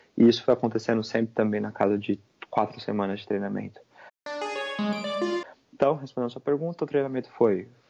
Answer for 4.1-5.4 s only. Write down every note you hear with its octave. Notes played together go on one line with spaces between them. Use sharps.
D4
G#4
C#5
G#3
D7
D5
F4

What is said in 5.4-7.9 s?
Então, respondendo a sua pergunta, o treinamento foi